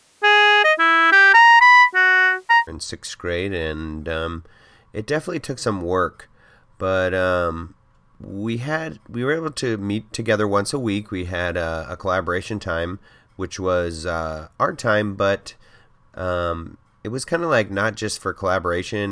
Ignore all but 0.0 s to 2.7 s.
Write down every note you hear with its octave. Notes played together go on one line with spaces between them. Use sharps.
G#4
D#5
E4
G4
A#5
B5
F#4
A#5